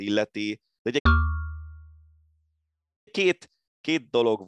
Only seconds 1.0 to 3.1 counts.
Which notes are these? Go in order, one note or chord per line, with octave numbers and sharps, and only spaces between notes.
D#2 C#6 D6 F6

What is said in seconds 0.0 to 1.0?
illeti, de ugye